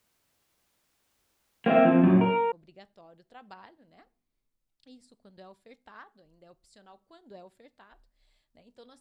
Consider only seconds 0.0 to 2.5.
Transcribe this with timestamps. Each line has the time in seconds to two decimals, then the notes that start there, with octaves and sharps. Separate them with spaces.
1.66 A#3 C4 F#4 E5
1.85 F3 C4
2.04 F#2 A#2 F#3
2.21 A#4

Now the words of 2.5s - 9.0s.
obrigatório o trabalho, né? Isso quando é ofertado, ainda é opcional quando é ofertado. Né? Então nós